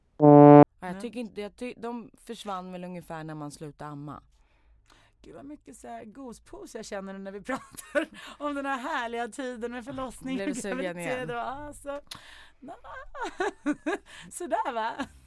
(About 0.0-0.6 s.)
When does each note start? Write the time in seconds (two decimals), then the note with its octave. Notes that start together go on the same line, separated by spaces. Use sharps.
0.22 D3